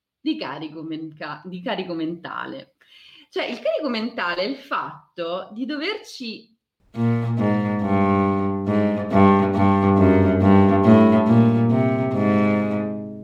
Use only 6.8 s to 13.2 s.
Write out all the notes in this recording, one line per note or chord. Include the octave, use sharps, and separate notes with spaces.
A#2
G#2
G2
G#2
G2
G2
F#2
G2
A2
A#2
C3
G#2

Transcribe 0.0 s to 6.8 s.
di carico, menca- di carico mentale. Cioè, il carico mentale è il fatto di doverci